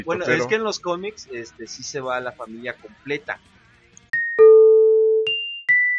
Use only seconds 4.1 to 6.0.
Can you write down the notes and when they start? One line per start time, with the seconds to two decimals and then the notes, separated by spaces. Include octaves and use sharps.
4.13 A#6
4.39 A4
5.27 F7
5.69 B6